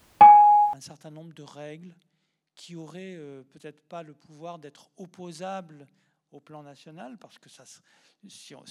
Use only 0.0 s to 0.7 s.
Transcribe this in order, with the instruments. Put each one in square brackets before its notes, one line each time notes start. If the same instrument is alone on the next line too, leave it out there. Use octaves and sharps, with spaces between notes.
[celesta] G#5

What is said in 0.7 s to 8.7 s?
un certain nombre de règles qui auraient euh, peut-être pas le pouvoir d'être opposables au plan national, parce que si,